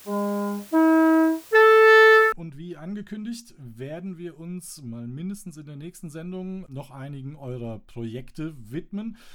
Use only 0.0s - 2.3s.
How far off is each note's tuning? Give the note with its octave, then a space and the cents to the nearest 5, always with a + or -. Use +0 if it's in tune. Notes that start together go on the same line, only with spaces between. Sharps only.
G#3 -35
E4 -45
A4 +0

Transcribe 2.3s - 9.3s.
und wie angekündigt, werden wir uns mal mindestens in der nächsten Sendung noch einigen eurer Projekte widmen.